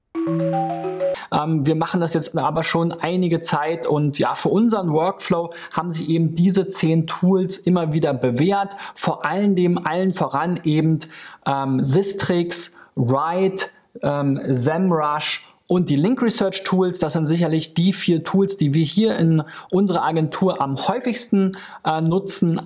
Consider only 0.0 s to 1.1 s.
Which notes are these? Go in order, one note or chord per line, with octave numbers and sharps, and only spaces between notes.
E4
E3
C#5
G5
F5
F#4
C#5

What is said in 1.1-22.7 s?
Ähm, wir machen das jetzt aber schon einige Zeit und ja, für unseren Workflow haben sich eben diese zehn Tools immer wieder bewährt. Vor allen dem allen voran eben ähm, Sistrix, Ride, ähm, SEMrush und die Link Research Tools, das sind sicherlich die vier Tools, die wir hier in unserer Agentur am häufigsten äh, nutzen.